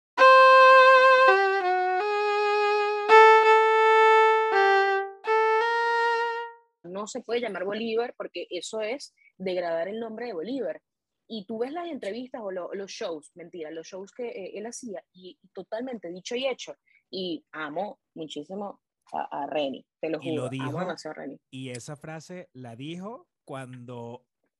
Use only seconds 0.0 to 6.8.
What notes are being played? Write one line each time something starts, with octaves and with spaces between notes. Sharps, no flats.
C5
G4
F#4
G#4
A4
A4
G4
A4
A#4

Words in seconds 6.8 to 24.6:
no se puede llamar Bolívar porque eso es degradar el nombre de Bolívar. Y tú ves las entrevistas o los shows, mentira, los shows que eh, él hacía, y, totalmente dicho y hecho. Y amo muchísimo a, a Reni, te lo juro. Y lo dijo, a Reni. Y esa frase la dijo cuando